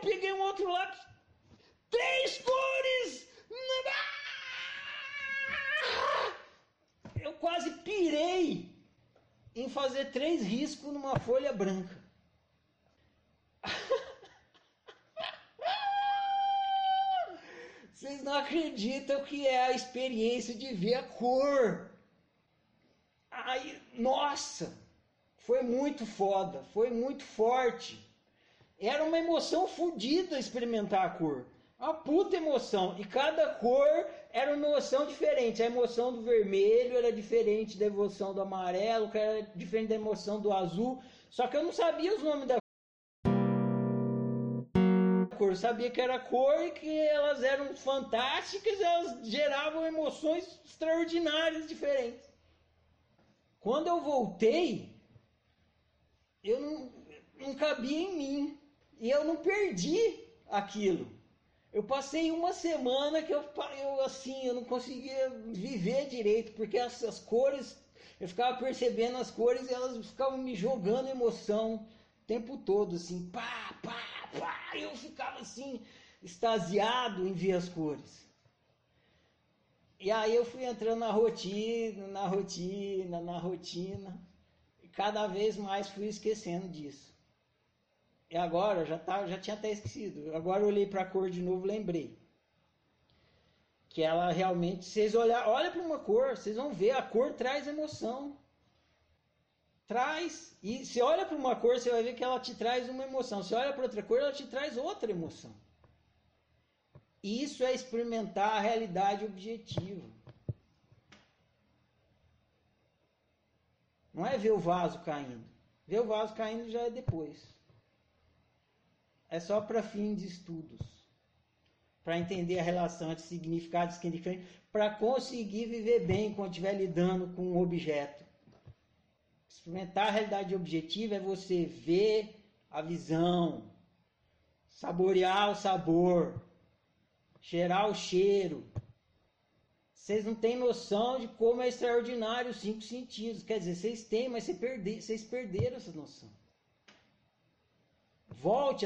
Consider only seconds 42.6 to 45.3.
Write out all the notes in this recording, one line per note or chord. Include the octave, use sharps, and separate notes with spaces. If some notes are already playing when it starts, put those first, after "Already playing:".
C3 E3 G3 A#3
F#3 A#3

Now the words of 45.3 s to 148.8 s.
cor. Eu sabia que era cor e que elas eram fantásticas, elas geravam emoções extraordinárias diferentes. Quando eu voltei, eu não, não cabia em mim. E eu não perdi aquilo. Eu passei uma semana que eu, eu assim, eu não conseguia viver direito, porque as, as cores, eu ficava percebendo as cores e elas ficavam me jogando emoção o tempo todo, assim, pá, pá, pá, eu ficava assim, extasiado em ver as cores. E aí eu fui entrando na rotina, na rotina, na rotina, e cada vez mais fui esquecendo disso. E agora, já, tá, já tinha até esquecido. Agora eu olhei para a cor de novo lembrei. Que ela realmente, vocês olhar, olha para uma cor, vocês vão ver, a cor traz emoção. Traz. E se olha para uma cor, você vai ver que ela te traz uma emoção. Se olha para outra cor, ela te traz outra emoção. Isso é experimentar a realidade objetiva. Não é ver o vaso caindo. Ver o vaso caindo já é depois é só para fim de estudos, para entender a relação entre significado e significante, para conseguir viver bem quando estiver lidando com um objeto. Experimentar a realidade objetiva é você ver a visão, saborear o sabor, cheirar o cheiro, Vocês não têm noção de como é extraordinário os cinco sentidos. Quer dizer, vocês têm, mas vocês perderam essa noção. Volte